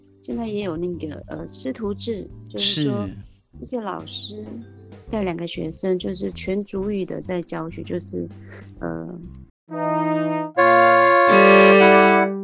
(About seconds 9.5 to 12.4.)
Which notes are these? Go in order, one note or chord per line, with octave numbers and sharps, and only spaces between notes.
E3 D#4
A#2 F4 C#5 F5
G3 A4 D5
E4 F#5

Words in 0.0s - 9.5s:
现在也有那个呃师徒制，就是。说一个老师带两个学生，就是全主语的在教学，就是呃